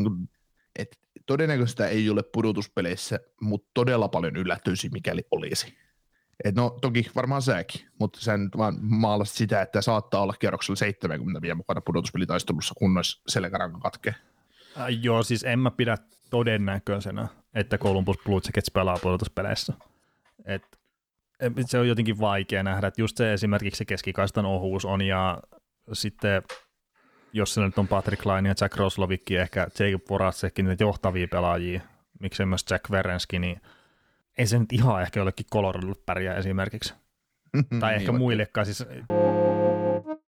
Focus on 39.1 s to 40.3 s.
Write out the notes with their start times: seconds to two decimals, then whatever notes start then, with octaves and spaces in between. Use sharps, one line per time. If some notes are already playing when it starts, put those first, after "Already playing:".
Already playing: G#2 F3
39.23 C#4
39.44 C#4
39.64 A#3
39.85 C#4
40.06 D#4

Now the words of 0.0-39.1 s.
kuin, että todennäköisesti ei ole pudotuspeleissä, mutta todella paljon yllättyisi, mikäli olisi. Et no toki varmaan säkin, mutta sen vaan maalasit sitä, että saattaa olla kierroksella 70 vielä mukana pudotuspelitaistelussa, kunnes selkäranka katkee. Äh, joo, siis en mä pidä todennäköisenä, että Columbus Blue Jackets pelaa pudotuspeleissä. Et, se on jotenkin vaikea nähdä, että just se esimerkiksi se keskikaistan ohuus on, ja sitten jos se nyt on Patrick Laine ja Jack Roslovikki, ehkä Jacob Voracekkin, niitä johtavia pelaajia, miksei myös Jack Verenski, niin ei se nyt ihan ehkä jollekin Coloradolle pärjää esimerkiksi. tai Niin, ehkä vaikka- muillekaan, siis